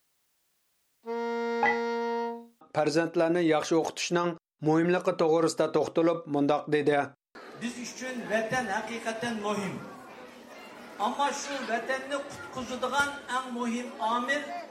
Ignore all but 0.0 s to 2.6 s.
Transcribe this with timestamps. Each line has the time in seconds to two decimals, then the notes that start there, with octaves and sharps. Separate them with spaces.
1.06 A#3
1.63 G#5 B6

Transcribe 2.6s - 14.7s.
farzandlarni yaxshi o'qitishning muhimligi to'g'risida to'xtalib mundoq dedi biz uchun vatan haqiqatan muhim ammo shu vatanni qutqizadigan eng muhim omil